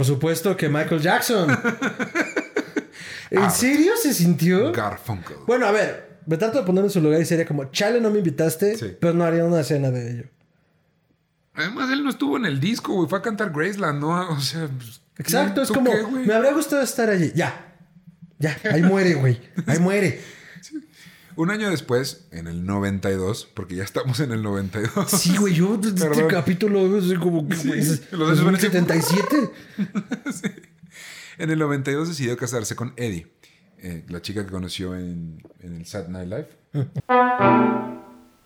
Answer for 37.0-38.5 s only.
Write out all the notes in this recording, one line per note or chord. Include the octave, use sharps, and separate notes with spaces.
B3
B2 G3 A3 E4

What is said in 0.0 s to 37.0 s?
supuesto que Michael Jackson. ¿En ah, serio se sintió? Garfunkel. Bueno, a ver, me trato de poner en su lugar y sería como, chale, no me invitaste, pero no haría una escena de ello. Además, él no estuvo en el disco, güey. Fue a cantar Graceland, ¿no? O sea... Pues, Exacto, es como... me habría gustado estar allí. Ya. Ya. Ahí muere, güey. Ahí muere. Un año después, en el 92, porque ya estamos en el 92. Sí, güey, yo este capítulo es como que, güey, sí, los 77. sí. En el 92 decidió casarse con Eddie. Eh, la chica que conoció en, el Sad Night Live.